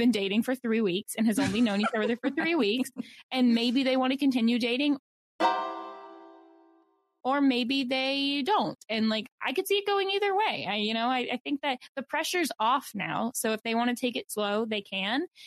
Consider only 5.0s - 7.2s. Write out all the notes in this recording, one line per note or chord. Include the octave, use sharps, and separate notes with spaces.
E4 G4 C5 F#5 A#5